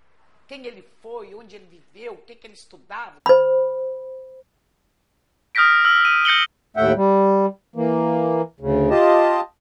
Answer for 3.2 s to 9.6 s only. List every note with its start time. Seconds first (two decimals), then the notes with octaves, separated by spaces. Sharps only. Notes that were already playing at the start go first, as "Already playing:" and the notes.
3.26 C5 B5
5.55 D#6 F6 G6 A#6 B6 D7
5.85 E6 F6
6.05 D#7
6.25 G6 A#6 C#7 F#7 G7
6.77 D#2 A2 A3 E5 F#5 G5
6.96 G3
7.76 E3 A#3
8.60 D2 C#3
8.90 F4 G4 D#5 A5